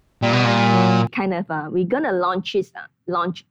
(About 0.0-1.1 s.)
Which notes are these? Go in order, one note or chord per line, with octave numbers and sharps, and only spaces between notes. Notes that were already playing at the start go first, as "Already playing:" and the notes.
A#2 G3
B2
A#2 G3
F#3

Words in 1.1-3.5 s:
kind of uh, we're gonna launch it uh, launch